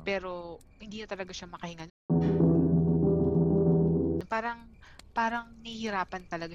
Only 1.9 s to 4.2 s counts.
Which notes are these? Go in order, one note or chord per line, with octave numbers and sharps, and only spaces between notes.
E2
G3
E3
E3
E2
E2
G3
E2
E2
G3
E2
G3
E3